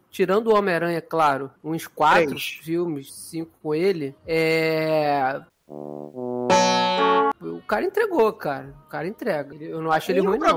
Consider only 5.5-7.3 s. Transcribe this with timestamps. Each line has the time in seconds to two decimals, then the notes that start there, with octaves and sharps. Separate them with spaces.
5.69 D2
6.16 B2
6.50 F#3 A5
6.97 A3 C#4 A4